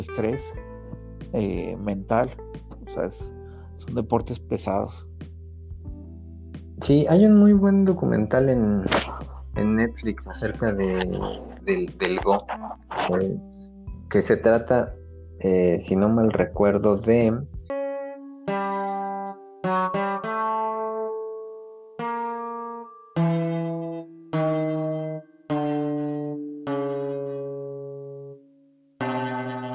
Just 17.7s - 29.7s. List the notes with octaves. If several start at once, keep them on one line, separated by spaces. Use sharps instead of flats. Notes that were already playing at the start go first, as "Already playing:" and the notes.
Already playing: C#4
G3
F#3
G3
A3
A#3
E3
D#3
D3
C#3
B2